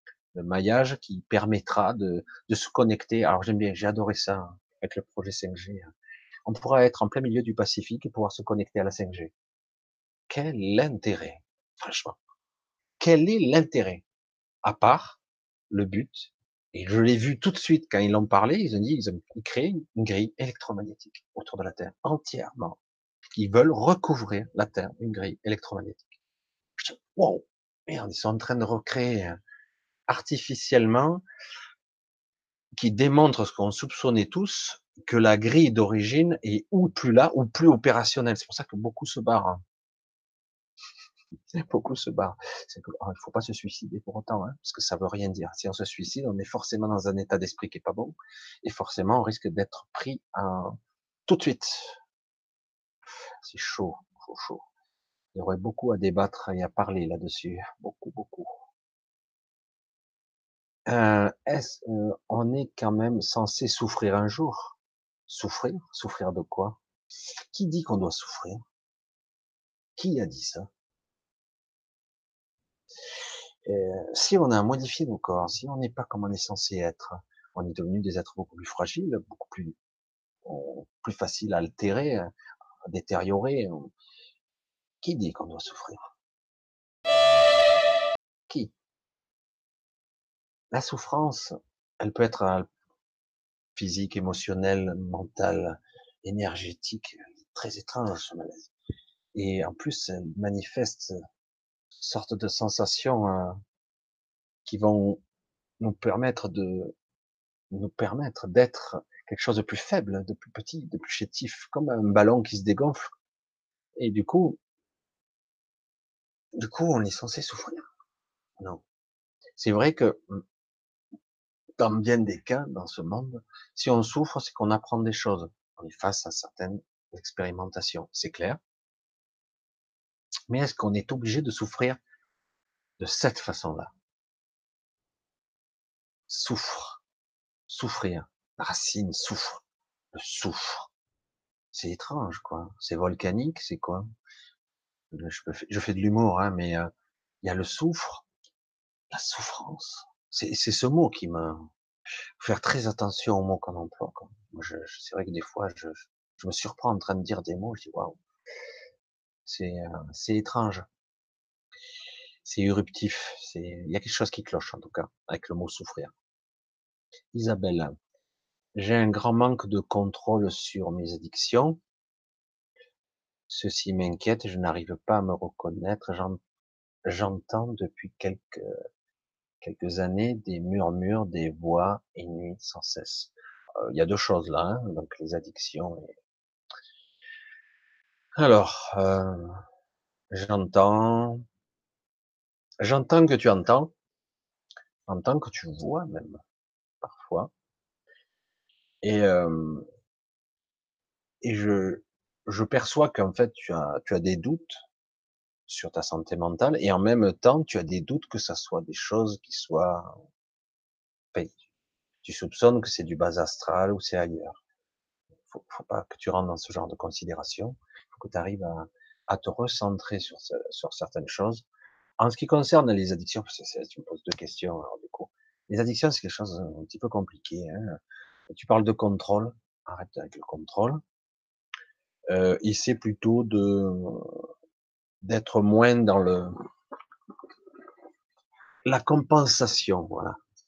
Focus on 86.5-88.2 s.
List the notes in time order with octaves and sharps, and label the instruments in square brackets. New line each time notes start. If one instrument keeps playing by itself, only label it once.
[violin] D5 E5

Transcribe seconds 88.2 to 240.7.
Qui? La souffrance, elle peut être physique, émotionnelle, mentale, énergétique, très étrange ce malaise. Et en plus, elle manifeste une sorte de sensations euh, qui vont nous permettre de nous permettre d'être quelque chose de plus faible, de plus petit, de plus chétif, comme un ballon qui se dégonfle. Et du coup, du coup, on est censé souffrir. Non. C'est vrai que dans bien des cas, dans ce monde, si on souffre, c'est qu'on apprend des choses. On est face à certaines expérimentations, c'est clair. Mais est-ce qu'on est obligé de souffrir de cette façon-là? Souffre, souffrir, racine souffre, le souffre. C'est étrange, quoi. C'est volcanique, c'est quoi? Je, fais de l'humour, hein, mais euh, il y a le souffre, la souffrance. C'est ce mot qui me faire très attention aux mots qu'on emploie. Moi, je, c'est vrai que des fois, je, me surprends en train de dire des mots. Je dis waouh, c'est euh, étrange, c'est éruptif. Il y a quelque chose qui cloche en tout cas avec le mot souffrir. Isabelle, j'ai un grand manque de contrôle sur mes addictions. Ceci m'inquiète, je n'arrive pas à me reconnaître. J'entends depuis quelques quelques années des murmures, des voix et nuit sans cesse. Euh, il y a deux choses là, hein, donc les addictions. Et... Alors, euh, j'entends, j'entends que tu entends, j'entends que tu vois même parfois, et euh, et je je perçois qu'en fait tu as tu as des doutes sur ta santé mentale et en même temps tu as des doutes que ça soit des choses qui soient tu soupçonnes que c'est du bas astral ou c'est ailleurs. Faut, faut pas que tu rentres dans ce genre de considération. Faut que tu arrives à, à, te recentrer sur, sur certaines choses. En ce qui concerne les addictions parce que tu me poses deux questions alors du coup. Les addictions c'est quelque chose un petit peu compliqué hein. Tu parles de contrôle arrête avec le contrôle euh, c'est plutôt de d'être moins dans le la compensation, voilà,